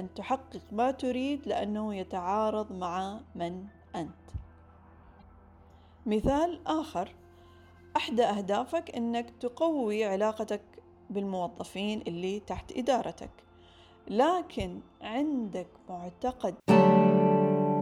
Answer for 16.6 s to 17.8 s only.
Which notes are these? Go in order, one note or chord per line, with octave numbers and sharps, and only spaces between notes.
D3 F#3 G3 A3 G5 A5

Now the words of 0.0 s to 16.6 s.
أن تحقق ما تريد لأنه يتعارض مع من أنت. مثال آخر أحدى أهدافك أنك تقوي علاقتك بالموظفين اللي تحت إدارتك لكن عندك معتقد